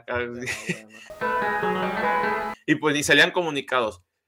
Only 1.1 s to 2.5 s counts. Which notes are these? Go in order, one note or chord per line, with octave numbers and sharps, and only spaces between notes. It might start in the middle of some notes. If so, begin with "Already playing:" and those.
Already playing: D#5
A3 B4
G#3 G#4
F#3 G#4
F#3
G3 D#5
A3
G#3 B4
A3 G#4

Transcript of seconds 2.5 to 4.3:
Y pues ni salían comunicados.